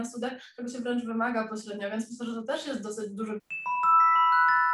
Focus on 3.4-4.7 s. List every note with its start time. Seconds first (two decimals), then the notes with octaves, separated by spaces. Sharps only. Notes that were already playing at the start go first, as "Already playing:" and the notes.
3.50 E7
3.66 B5
3.83 E6
4.00 B6
4.15 B5
4.32 F#6
4.49 A6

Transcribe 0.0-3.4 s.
na studiach, tego się wręcz wymaga pośrednio, więc myślę, że to też jest dosyć duży